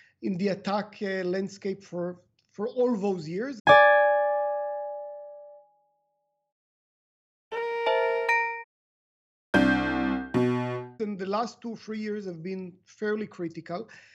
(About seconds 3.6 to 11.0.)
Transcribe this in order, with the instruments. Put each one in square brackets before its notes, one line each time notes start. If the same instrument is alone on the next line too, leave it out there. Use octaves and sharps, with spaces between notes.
[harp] D5 G#5
[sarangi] A#4
[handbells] C5 E5 A5
A#5 A#6 D7
[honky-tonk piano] C2 D4 G6
B2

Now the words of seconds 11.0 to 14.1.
And the last two three years have been fairly critical.